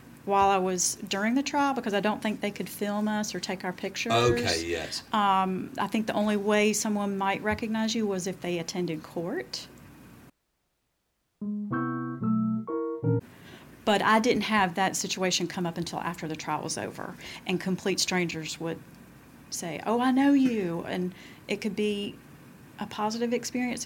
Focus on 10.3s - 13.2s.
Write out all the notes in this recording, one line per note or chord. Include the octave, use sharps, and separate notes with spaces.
G#3
C3 B3 E4 C#6 E6 G6
B2 F#3 A3 E6
E4 A#4 C#6
A#2 D#3 E3 C#4 D4 A#4